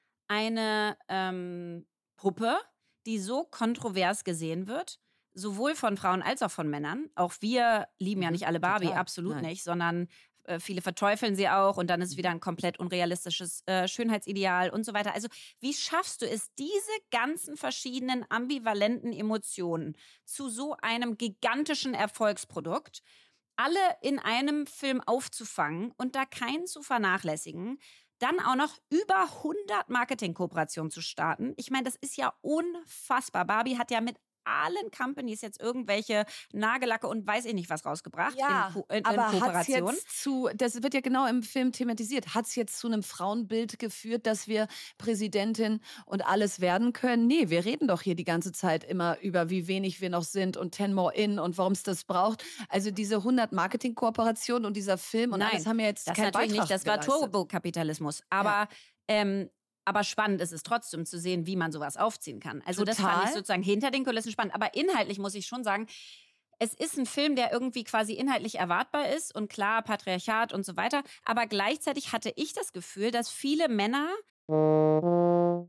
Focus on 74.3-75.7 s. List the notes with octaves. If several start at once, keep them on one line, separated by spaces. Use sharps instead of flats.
D#3
F3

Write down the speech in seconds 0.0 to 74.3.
eine ähm, Puppe, die so kontrovers gesehen wird, sowohl von Frauen als auch von Männern? Auch wir lieben ja Mhm, nicht alle Barbie, total. absolut Nein. nicht, sondern äh, viele verteufeln sie auch und dann ist wieder ein komplett unrealistisches äh, Schönheitsideal und so weiter. Also wie schaffst du es, diese ganzen verschiedenen ambivalenten Emotionen zu so einem gigantischen Erfolgsprodukt alle in einem Film aufzufangen und da keinen zu vernachlässigen? dann auch noch über 100 Marketing-Kooperationen zu starten. Ich meine, das ist ja unfassbar. Barbie hat ja mit allen Companies jetzt irgendwelche Nagellacke und weiß ich nicht was rausgebracht ja, in, in, aber in Kooperation. Hat's jetzt zu, das wird ja genau im Film thematisiert. Hat es jetzt zu einem Frauenbild geführt, dass wir Präsidentin und alles werden können? Nee, wir reden doch hier die ganze Zeit immer über, wie wenig wir noch sind und Ten More In und warum es das braucht. Also diese 100 Marketing-Kooperationen und dieser Film und Nein, alles haben ja jetzt das keinen natürlich Beitrag nicht. Das war. Turbokapitalismus. Aber Ja. ähm, aber spannend ist es trotzdem zu sehen, wie man sowas aufziehen kann. Also das Total. fand ich sozusagen hinter den Kulissen spannend. Aber inhaltlich muss ich schon sagen, es ist ein Film, der irgendwie quasi inhaltlich erwartbar ist und klar, Patriarchat und so weiter. Aber gleichzeitig hatte ich das Gefühl, dass viele Männer